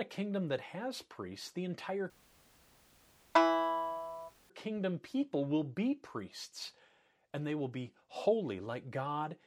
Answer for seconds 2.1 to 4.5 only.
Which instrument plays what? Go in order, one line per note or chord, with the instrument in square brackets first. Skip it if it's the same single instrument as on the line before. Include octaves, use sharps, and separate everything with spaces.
[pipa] E3 E4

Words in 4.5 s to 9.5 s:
kingdom people will be priests and they will be holy like God